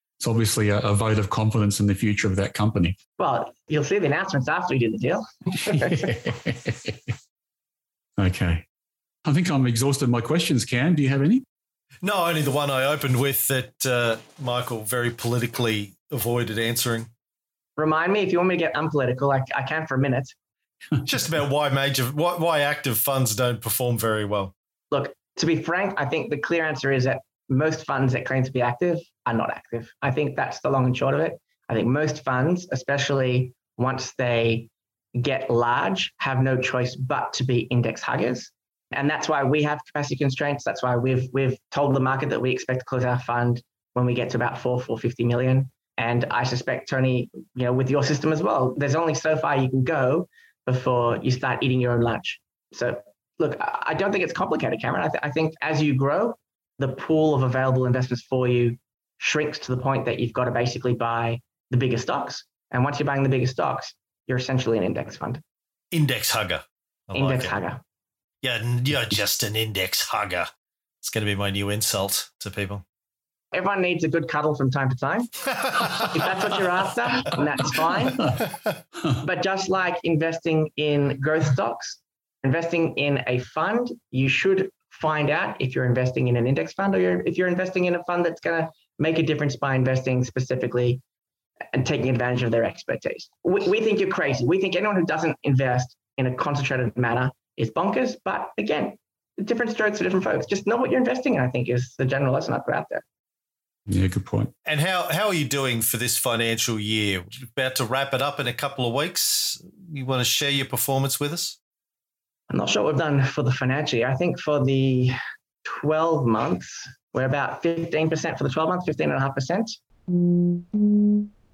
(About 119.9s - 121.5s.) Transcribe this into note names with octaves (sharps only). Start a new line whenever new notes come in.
F3
G#3